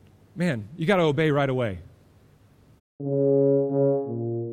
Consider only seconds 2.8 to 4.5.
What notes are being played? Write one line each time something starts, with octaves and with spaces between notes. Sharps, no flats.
C#3
C#3
A#2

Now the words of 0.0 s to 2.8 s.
man, you got to obey right away."